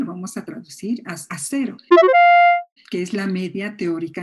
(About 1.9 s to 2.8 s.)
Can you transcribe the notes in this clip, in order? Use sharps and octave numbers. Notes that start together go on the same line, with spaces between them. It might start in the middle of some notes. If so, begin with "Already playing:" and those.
F4
E5
F#4
C5
F5